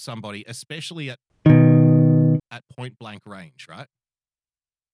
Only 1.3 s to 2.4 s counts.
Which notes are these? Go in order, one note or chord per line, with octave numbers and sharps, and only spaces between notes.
B2 D#3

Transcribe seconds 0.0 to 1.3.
somebody, especially at